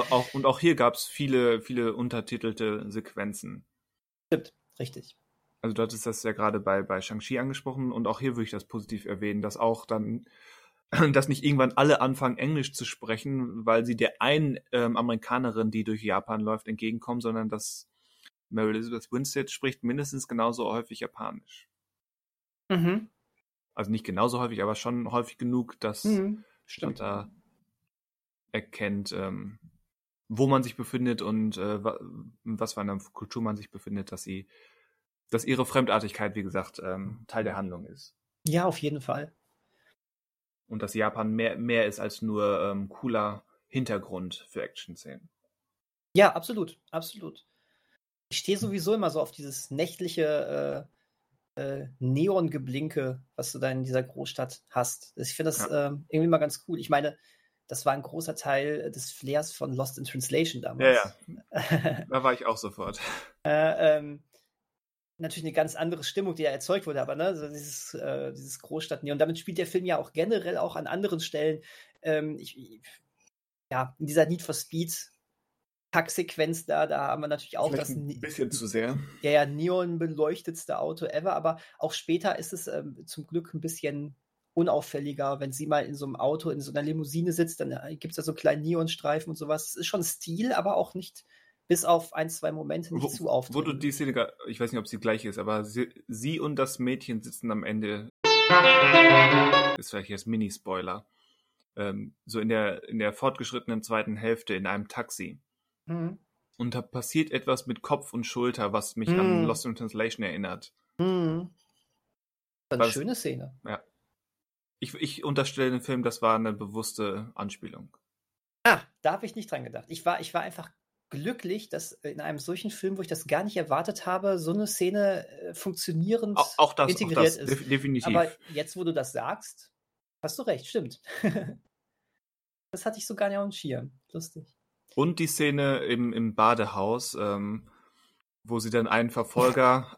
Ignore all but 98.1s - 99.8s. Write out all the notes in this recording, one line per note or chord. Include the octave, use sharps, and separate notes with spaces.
A4
F3
C4
C#3
E4
C3
C#3
C#5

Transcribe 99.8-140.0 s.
ist vielleicht jetzt Mini-Spoiler, ähm, so in der, in der fortgeschrittenen zweiten Hälfte in einem Taxi. Mhm. Und da passiert etwas mit Kopf und Schulter, was mich Mm. an Lost in Translation erinnert. Mhm. Eine Was- schöne Szene. Ich, ich unterstelle dem Film, das war eine bewusste Anspielung. Ah, da habe ich nicht dran gedacht. Ich war, ich war einfach glücklich, dass in einem solchen Film, wo ich das gar nicht erwartet habe, so eine Szene äh, funktionierend Auch, auch das, auch integriert das ist. def definitiv. Aber jetzt, wo du das sagst, hast du recht, stimmt. das hatte ich so gar nicht auf dem Schirm. Lustig. Und die Szene im, im Badehaus, ähm, wo sie dann einen Verfolger